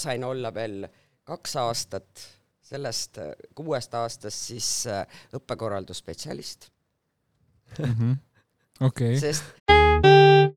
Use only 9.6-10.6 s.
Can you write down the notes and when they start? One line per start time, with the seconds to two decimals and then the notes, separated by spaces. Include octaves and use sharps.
9.69 D#2 G#4
10.04 D3 G4